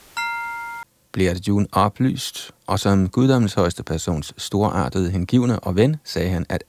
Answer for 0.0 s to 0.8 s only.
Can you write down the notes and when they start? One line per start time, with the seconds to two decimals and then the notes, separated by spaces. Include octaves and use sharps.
0.17 A#5 F6 C7